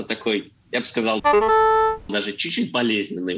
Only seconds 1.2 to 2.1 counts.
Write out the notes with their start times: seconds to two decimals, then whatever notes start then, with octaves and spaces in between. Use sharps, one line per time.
1.25 D4
1.33 G#3
1.41 A3
1.49 A4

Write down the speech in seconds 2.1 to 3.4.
даже чуть-чуть болезненный